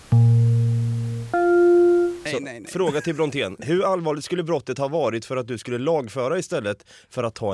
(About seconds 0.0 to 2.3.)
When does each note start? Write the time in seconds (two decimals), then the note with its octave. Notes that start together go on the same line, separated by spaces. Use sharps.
0.12 A#2
1.34 F4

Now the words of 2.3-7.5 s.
Nej, nej, nej. Fråga till Brontén. Hur allvarligt skulle brottet ha varit för att du skulle lagföra istället för att ta